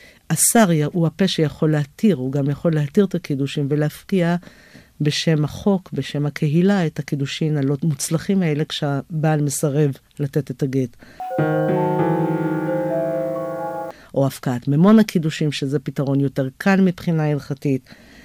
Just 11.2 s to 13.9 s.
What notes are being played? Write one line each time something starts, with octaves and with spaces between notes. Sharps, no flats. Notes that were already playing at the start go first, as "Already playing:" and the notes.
Already playing: F#5
C5
D#3
C5
F#3
A5
E3 A4
D#4
D#4
C5
E5
C5
C#6
G#5